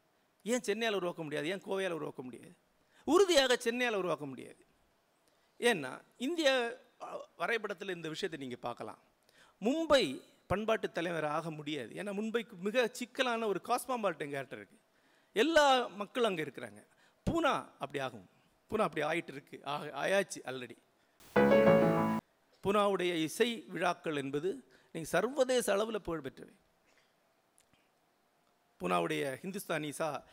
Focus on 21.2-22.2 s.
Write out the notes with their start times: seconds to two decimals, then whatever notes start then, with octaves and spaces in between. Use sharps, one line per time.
21.36 C#2 B4
21.51 A3 C#5
21.66 A1 C#5
21.82 E3
21.97 A2